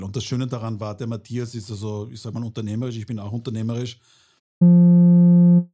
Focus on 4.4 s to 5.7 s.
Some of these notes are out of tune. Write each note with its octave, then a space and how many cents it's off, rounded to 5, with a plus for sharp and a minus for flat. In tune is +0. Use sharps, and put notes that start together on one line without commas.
F3 +0